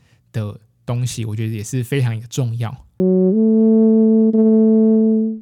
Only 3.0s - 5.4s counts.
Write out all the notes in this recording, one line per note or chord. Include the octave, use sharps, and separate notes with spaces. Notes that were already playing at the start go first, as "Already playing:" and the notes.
Already playing: F#3
A3
A3